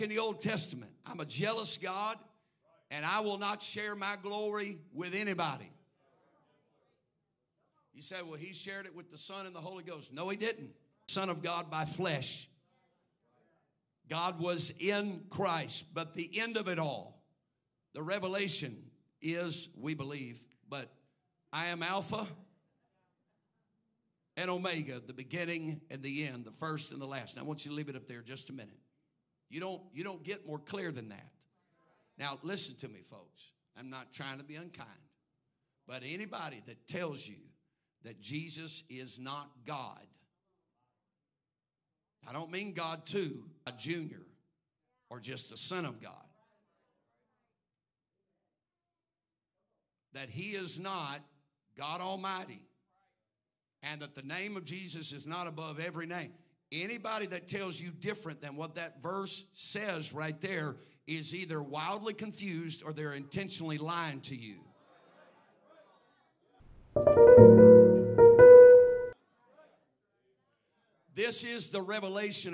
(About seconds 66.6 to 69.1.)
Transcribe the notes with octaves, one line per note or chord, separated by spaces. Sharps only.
D5
D5
A#4
B4
A2 F#3 A#4
B4
A#4
B4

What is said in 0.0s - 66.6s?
in the Old Testament, I'm a jealous God and I will not share my glory with anybody. You say, well, he shared it with the Son and the Holy Ghost. No, he didn't. Son of God by flesh. God was in Christ, but the end of it all, the revelation is, we believe, but I am Alpha and Omega, the beginning and the end, the first and the last. Now I want you to leave it up there just a minute. You don't, you don't get more clear than that. Now listen to me, folks. I'm not trying to be unkind, but anybody that tells you that Jesus is not God, I don't mean God too, a junior or just a son of God. That he is not God Almighty and that the name of Jesus is not above every name. Anybody that tells you different than what that verse says right there is either wildly confused or they're intentionally lying to you.